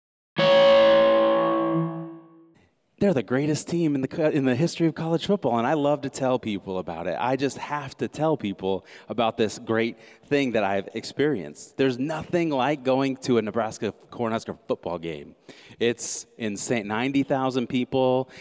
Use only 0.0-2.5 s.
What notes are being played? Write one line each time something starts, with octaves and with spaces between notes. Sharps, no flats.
E3 C#5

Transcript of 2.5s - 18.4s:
they're the greatest team in the, in the history of college football, and I love to tell people about it. I just have to tell people about this great thing that I've experienced. There's nothing like going to a Nebraska Cornhusker football game. It's insane 90,000 people.